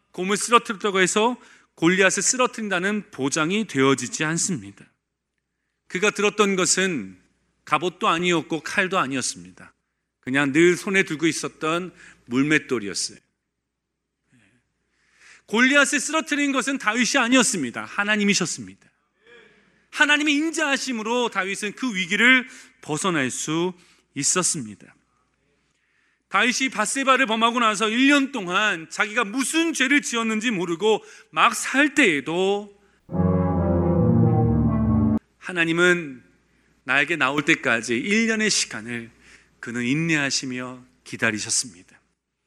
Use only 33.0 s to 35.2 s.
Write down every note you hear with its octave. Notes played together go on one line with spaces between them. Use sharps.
F#2 E3
E3
F2 G3
E3
G2 A#2
D#3
D2 A#2
A3
G2 B2